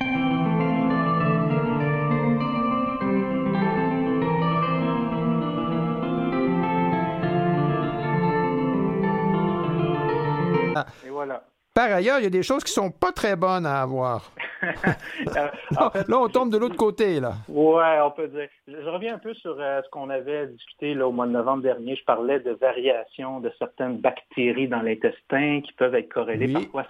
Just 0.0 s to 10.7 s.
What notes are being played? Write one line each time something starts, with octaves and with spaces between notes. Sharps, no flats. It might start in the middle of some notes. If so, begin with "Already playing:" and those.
C4 G5
E3
E3
A3
C4 F5
E3
A3 D5
E3
D3 E5
D3
A#3 F5
D3
A#3 D5
D3
A#3 C5
A#3
C4 D5
C4
C4
C4
G3 C5
C4
E3
G3
G4
E3 A4
C4
C4
E3
E3 A#4
E3
D5
E3
C5
C4
A#3 E4
E3
A#3 E4
E3
E3 D4
E3
A#3 E4
E3
C4 F4
C4
C4 G4
F3
C4 A4
F3
F3 E4
F3
D3 F4
F3
D3 D4
A#3 E4
D3 F4
D3 A4
F3
D3 A4
C4
E3
G3
G3
E3 A4
G3
E3 F4
E3
D3 E4
D3 F4
D3 A4
D3 A#4
D3 A4
F3
C4 A#4